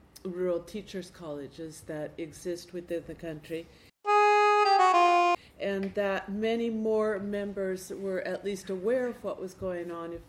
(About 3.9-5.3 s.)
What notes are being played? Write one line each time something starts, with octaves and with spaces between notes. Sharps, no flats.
G#4
G4
F#4
F4